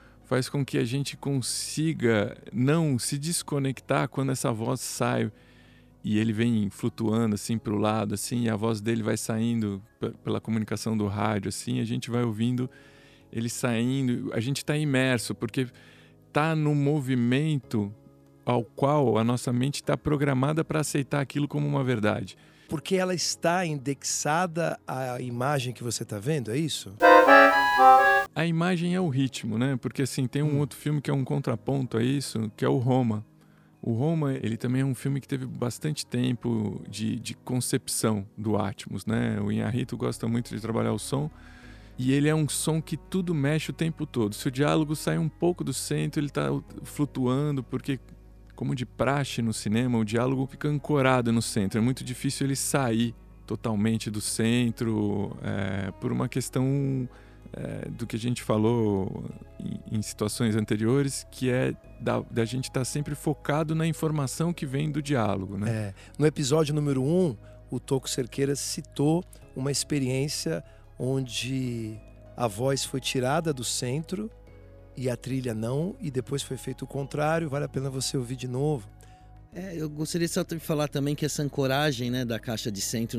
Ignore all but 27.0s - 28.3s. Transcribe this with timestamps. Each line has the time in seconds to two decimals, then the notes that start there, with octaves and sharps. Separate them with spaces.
27.02 D#4 F4 B4 C5
27.27 C#4 G#4 C#5 D5 E5 G5
27.51 G#5 B5
27.78 C4 G4
27.98 G4 C#5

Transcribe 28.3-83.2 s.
A imagem é o ritmo, né? Porque assim, tem um hum. outro filme que é um contraponto a isso, que é o Roma. O Roma, ele também é um filme que teve bastante tempo de, de concepção do Atmos, né? O Inharito gosta muito de trabalhar o som, e ele é um som que tudo mexe o tempo todo. Se o diálogo sai um pouco do centro, ele está flutuando, porque, como de praxe no cinema, o diálogo fica ancorado no centro. É muito difícil ele sair totalmente do centro, é, por uma questão é, do que a gente falou em, em situações anteriores, que é da, da gente estar tá sempre focado na informação que vem do diálogo. Né? É, no episódio número 1, um, o Toco Cerqueira citou uma experiência onde a voz foi tirada do centro e a trilha não, e depois foi feito o contrário. Vale a pena você ouvir de novo. É, eu gostaria só de falar também que essa ancoragem né, da caixa de centro